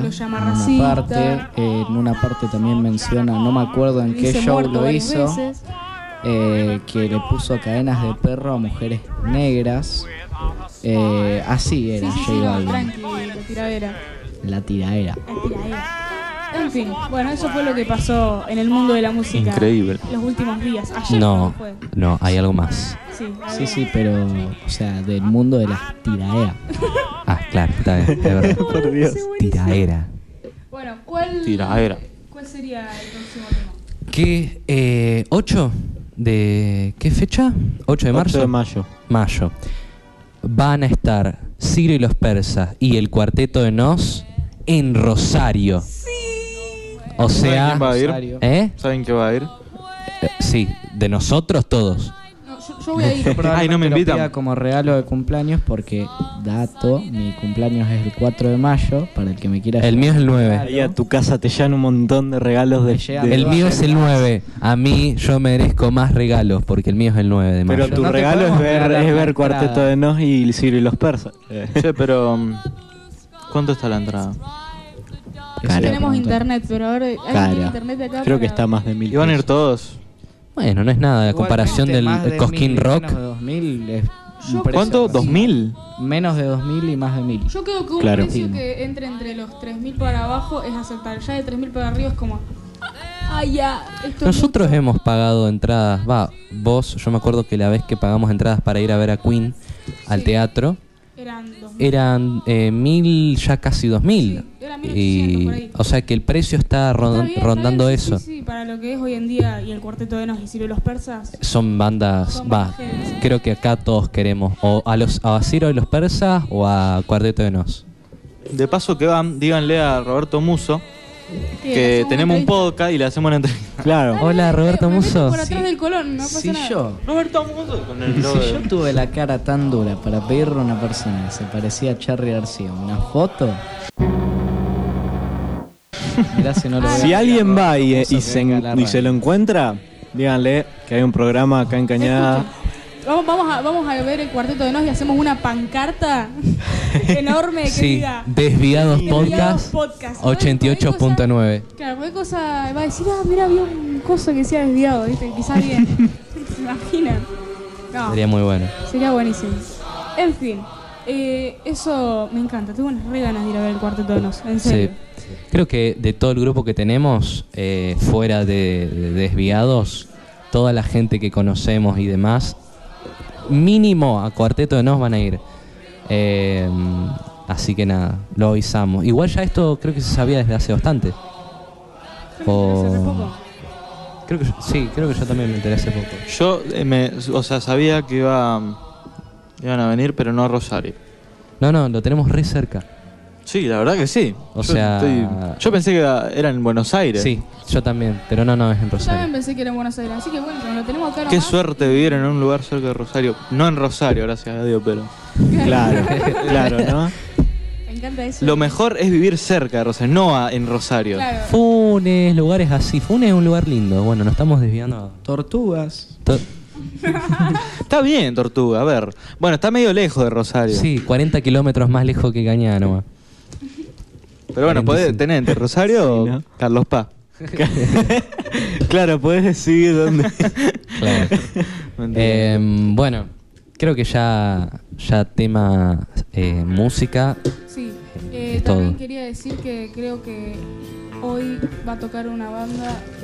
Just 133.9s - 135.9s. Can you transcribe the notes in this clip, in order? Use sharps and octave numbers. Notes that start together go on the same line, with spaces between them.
C2 F2 F#3 G3